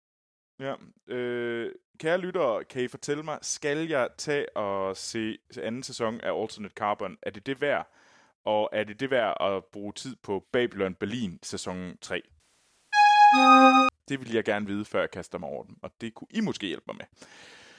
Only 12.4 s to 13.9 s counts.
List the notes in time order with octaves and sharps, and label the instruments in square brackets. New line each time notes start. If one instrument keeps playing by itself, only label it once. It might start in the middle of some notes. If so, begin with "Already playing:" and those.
[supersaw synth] G#5
[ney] C4 [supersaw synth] D#6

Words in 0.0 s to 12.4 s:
Ja. Øh, kære lyttere, kan I fortælle mig, skal jeg tage og se anden sæson af Alternate Carbon? Er det det værd? Og er det det værd at bruge tid på Babylon Berlin sæson 3?